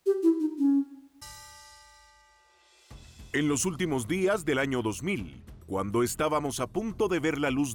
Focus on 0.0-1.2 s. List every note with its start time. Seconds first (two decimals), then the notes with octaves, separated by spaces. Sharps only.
0.06 G4
0.23 E4
0.40 D#4
0.58 C#4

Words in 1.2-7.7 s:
En los últimos días del año 2000, cuando estábamos a punto de ver la luz